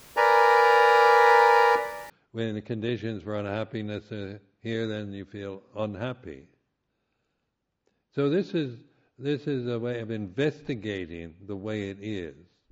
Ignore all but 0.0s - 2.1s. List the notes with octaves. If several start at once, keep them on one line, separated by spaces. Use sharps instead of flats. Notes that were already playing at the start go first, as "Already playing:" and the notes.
A#4 B4 D5 G#5 A#5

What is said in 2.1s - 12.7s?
when the conditions for unhappiness are here, then you feel unhappy. So this is this is a way of investigating the way it is